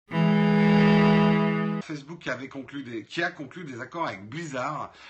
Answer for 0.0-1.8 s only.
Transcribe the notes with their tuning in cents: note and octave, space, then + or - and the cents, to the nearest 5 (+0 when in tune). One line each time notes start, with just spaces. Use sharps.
E3 -10 G#3 +0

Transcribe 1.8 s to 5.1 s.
Facebook qui qui a conclu des accords avec Blizzard